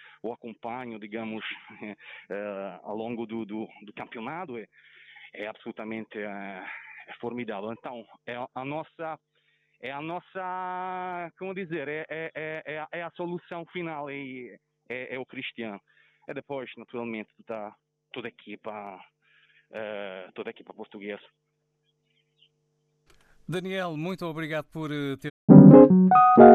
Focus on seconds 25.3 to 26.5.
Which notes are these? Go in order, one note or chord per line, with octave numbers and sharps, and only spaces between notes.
D3 D#3 F#3 G3 B3 C#4
C4 D4 G#4 C5
F#3
F#5 D#6
A#3 F#4 G#4 D#5 F5 F#5